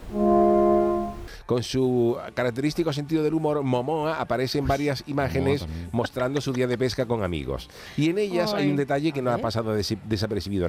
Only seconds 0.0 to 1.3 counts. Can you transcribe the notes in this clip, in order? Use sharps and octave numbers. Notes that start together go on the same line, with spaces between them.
G#3 F4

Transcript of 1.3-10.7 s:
Con su característico sentido del humor, Momoa aparece en varias imágenes mostrando su día de pesca con amigos. Y en ellas hay Ay, un detalle que a no ha pasado des- desapercibido a